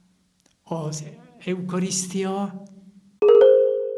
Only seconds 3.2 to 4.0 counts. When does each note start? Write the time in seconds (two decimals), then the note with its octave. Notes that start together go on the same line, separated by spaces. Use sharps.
3.22 G#4
3.29 A#4
3.35 G#4
3.41 C5